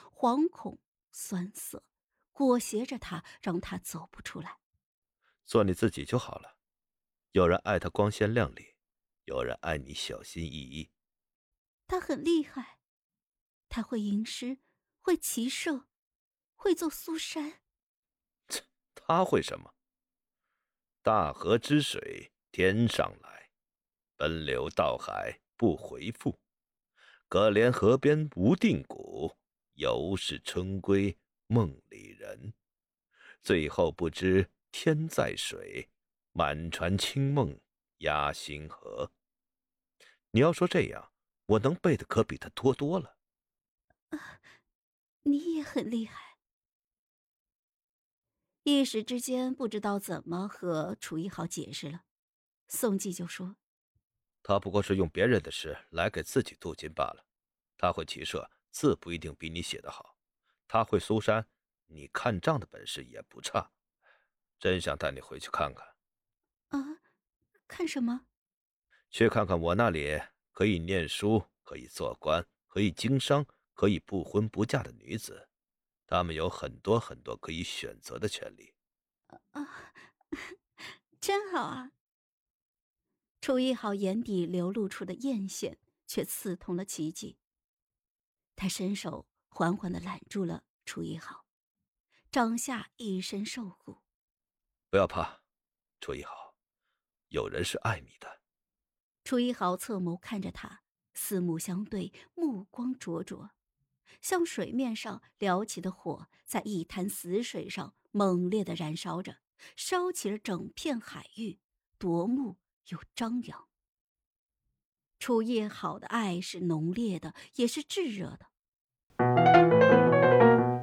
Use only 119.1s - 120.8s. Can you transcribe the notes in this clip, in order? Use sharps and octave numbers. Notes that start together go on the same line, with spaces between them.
B2
E3 F5
F#5
E3 F4 F5
A2 B4
C5
E3 B3 B4
B2
C#5
B2 C5
B4
B2 A#3 A#4
B2